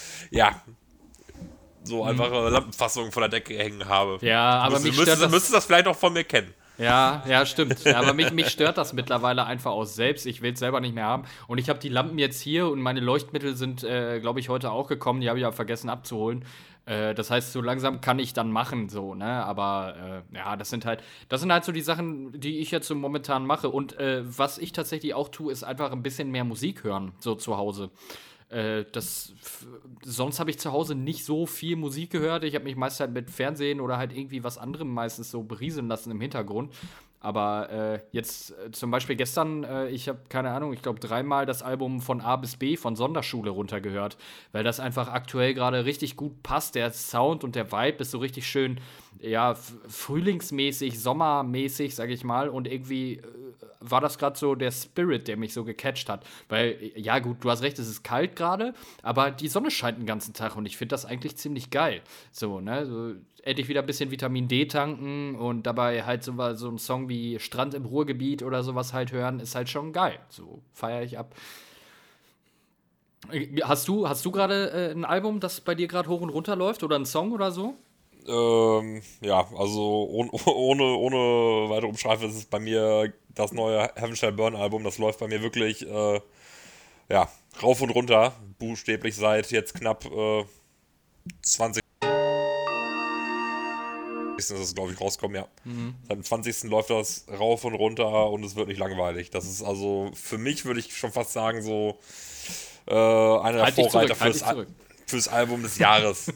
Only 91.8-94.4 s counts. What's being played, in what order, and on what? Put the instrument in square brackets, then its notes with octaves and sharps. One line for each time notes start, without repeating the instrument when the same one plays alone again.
[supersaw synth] D3 [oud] D4 G#4 [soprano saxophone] A#5
[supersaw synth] A#3 D#4 F4 [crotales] D6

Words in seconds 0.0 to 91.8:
ja, so mhm. einfache Lampenfassungen von der Decke hängen habe. Ja, aber mich stört das, müsstest das vielleicht auch von mir kennen. Ja, ja, stimmt. Ja, aber mich, mich stört das mittlerweile einfach aus selbst. Ich will es selber nicht mehr haben. Und ich habe die Lampen jetzt hier und meine Leuchtmittel sind, äh, glaube ich, heute auch gekommen. Die habe ich ja vergessen abzuholen. Äh, das heißt, so langsam kann ich dann machen, so, ne? Aber äh, ja, das sind halt, das sind halt so die Sachen, die ich jetzt so momentan mache. Und äh, was ich tatsächlich auch tue, ist einfach ein bisschen mehr Musik hören, so zu Hause. Äh, das, sonst habe ich zu Hause nicht so viel Musik gehört. Ich habe mich meist halt mit Fernsehen oder halt irgendwie was anderem meistens so berieseln lassen im Hintergrund. Aber äh, jetzt äh, zum Beispiel gestern, äh, ich habe keine Ahnung, ich glaube dreimal das Album von A bis B von Sonderschule runtergehört, weil das einfach aktuell gerade richtig gut passt. Der Sound und der Vibe ist so richtig schön, ja, frühlingsmäßig, sommermäßig, sage ich mal. Und irgendwie äh, war das gerade so der Spirit, der mich so gecatcht hat. Weil, ja, gut, du hast recht, es ist kalt gerade, aber die Sonne scheint den ganzen Tag und ich finde das eigentlich ziemlich geil. So, ne? So, endlich wieder ein bisschen Vitamin D tanken und dabei halt so, so ein Song wie Strand im Ruhrgebiet oder sowas halt hören, ist halt schon geil. So feiere ich ab. Hast du, hast du gerade äh, ein Album, das bei dir gerade hoch und runter läuft oder ein Song oder so? Ähm, ja, also ohne, ohne, ohne weitere Umschreibe ist es bei mir das neue Heaven Shall Burn Album. Das läuft bei mir wirklich, äh, ja, rauf und runter. Buchstäblich seit jetzt knapp äh, 20.